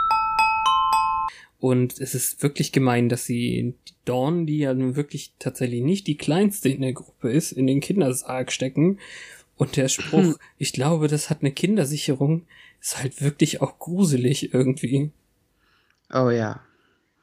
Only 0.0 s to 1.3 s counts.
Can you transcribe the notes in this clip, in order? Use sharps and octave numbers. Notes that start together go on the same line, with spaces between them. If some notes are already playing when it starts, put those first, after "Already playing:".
Already playing: E6
A5
A5
C6
A5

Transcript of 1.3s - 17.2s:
Und es ist wirklich gemein, dass sie die Dawn, die ja nun wirklich tatsächlich nicht die kleinste in der Gruppe ist, in den Kindersarg stecken. Und der Spruch, ich glaube, das hat eine Kindersicherung, ist halt wirklich auch gruselig irgendwie. Oh ja.